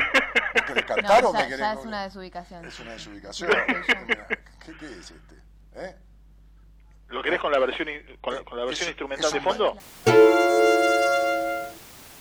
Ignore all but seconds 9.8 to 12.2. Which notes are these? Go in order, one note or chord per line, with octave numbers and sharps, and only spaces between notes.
E4 F4 A4 C#5 F5